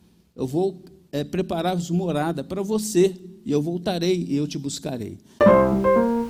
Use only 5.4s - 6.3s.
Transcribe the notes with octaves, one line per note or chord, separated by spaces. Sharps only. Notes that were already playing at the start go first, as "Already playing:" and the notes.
D5
C2 C5
G3
C5
A#3